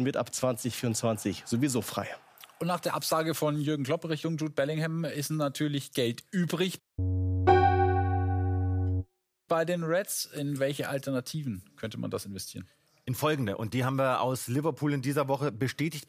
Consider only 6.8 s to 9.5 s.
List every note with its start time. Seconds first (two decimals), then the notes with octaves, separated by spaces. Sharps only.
6.98 F#2
7.47 F#4 G5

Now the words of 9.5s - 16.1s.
bei den Reds. In welche Alternativen könnte man das investieren? In folgende. Und die haben wir aus Liverpool in dieser Woche bestätigt